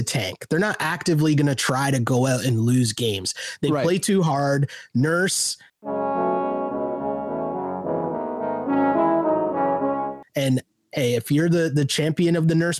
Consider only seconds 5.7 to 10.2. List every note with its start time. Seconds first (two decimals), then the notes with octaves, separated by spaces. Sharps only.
5.84 F#2 C#3 G#3 C#4
6.12 C#2 B2 F#3 A3
6.41 B1 B2 G#3
6.68 C#2 B2 G#3 C#4
6.97 D#2 C#3 G#3
7.25 E2 B2 A3
7.53 F#2 C#3 F#3
7.81 G#1 F#2 C#3 E3 G#3 B3
8.09 D#2 D#3 A3
8.38 G#2 D#3 A3
8.66 G#1 G#2 D#3 F#3 C#4
8.94 E2 D#3 G#3 E4
9.22 A1 G#2 F#3 A3 D#4
9.51 F#2 C#3 E3 C#4
9.79 C#2 C#3 G#3 C#4